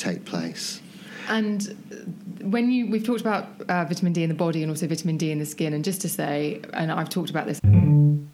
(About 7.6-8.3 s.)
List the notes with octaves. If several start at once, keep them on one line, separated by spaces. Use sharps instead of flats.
G#2
F3
D3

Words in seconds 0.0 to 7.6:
take place. And when you we've talked about uh, vitamin D in the body and also vitamin D in the skin, and just to say, and I've talked about this